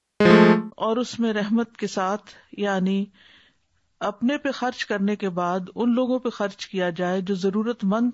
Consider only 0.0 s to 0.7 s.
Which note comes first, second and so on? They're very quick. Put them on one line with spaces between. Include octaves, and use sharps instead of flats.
G#3 F3 A3